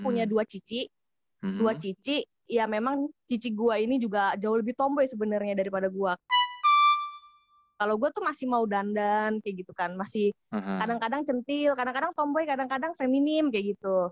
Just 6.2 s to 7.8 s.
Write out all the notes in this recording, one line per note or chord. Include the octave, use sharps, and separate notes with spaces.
B5
D6